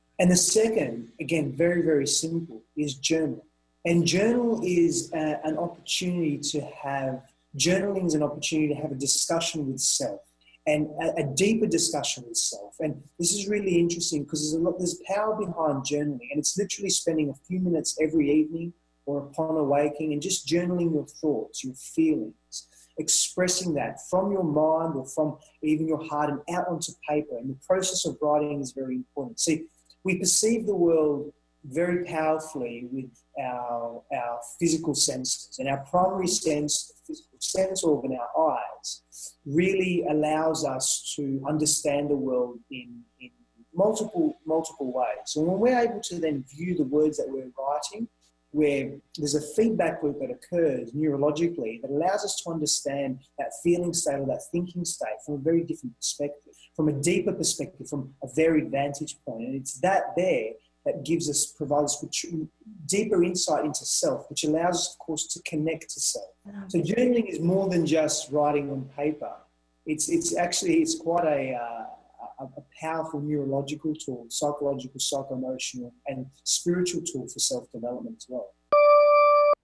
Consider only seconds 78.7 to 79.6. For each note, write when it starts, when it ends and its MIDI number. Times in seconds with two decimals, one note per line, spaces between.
78.72 79.53 74
78.72 79.53 86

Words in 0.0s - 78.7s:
And the second, again, very, very simple, is journal. And journal is a, an opportunity to have, journaling is an opportunity to have a discussion with self and a, a deeper discussion with self. And this is really interesting because there's a lot, there's power behind journaling, and it's literally spending a few minutes every evening or upon awaking and just journaling your thoughts, your feelings, expressing that from your mind or from even your heart and out onto paper. And the process of writing is very important. See, we perceive the world very powerfully with our, our physical senses. And our primary sense, the physical sense organ, our eyes, really allows us to understand the world in, in multiple, multiple ways. And when we're able to then view the words that we're writing, where there's a feedback loop that occurs neurologically that allows us to understand that feeling state or that thinking state from a very different perspective, from a deeper perspective, from a varied vantage point. And it's that there that gives us, provides us with deeper insight into self, which allows us, of course, to connect to self. So journaling is more than just writing on paper. It's, it's actually, it's quite a, uh, a, a powerful neurological tool, psychological, psycho-emotional, and spiritual tool for self-development as well.